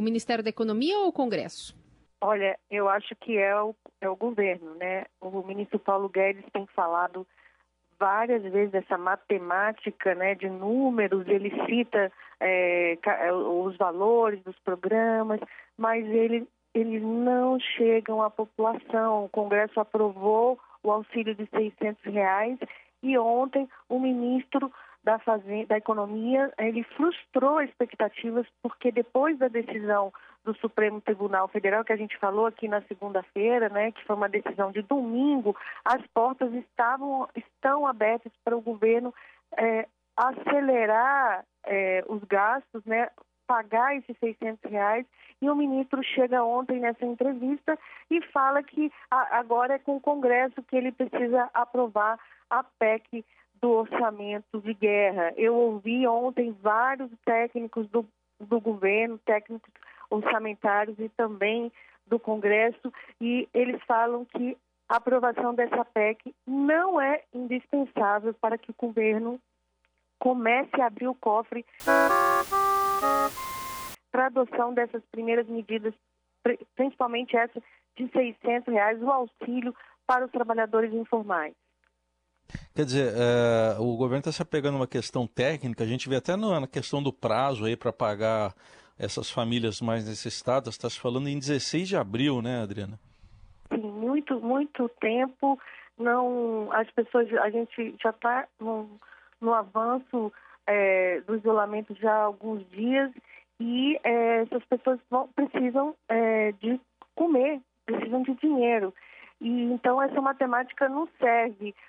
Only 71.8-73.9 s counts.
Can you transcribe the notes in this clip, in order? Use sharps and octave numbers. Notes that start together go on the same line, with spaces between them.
C#4 E4 B4
F4 G4 C#5
G4
C#4 G#4 D#5
C6